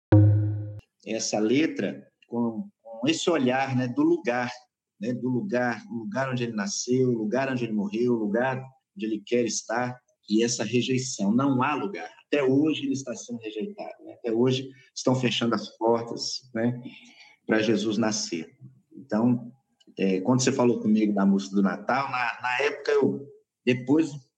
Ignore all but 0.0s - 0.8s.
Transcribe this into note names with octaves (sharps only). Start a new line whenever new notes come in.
G#2